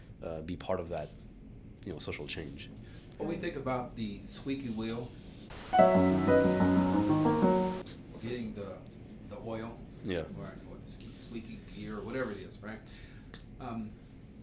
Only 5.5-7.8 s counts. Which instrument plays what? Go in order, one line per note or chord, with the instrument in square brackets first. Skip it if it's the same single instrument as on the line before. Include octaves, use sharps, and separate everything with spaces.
[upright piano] F#5
F#3 C#5 E5
F#2
D#3
F#2 B4 D#5
F#3
F#2
F#3
G#2
D#3
A#3
F#3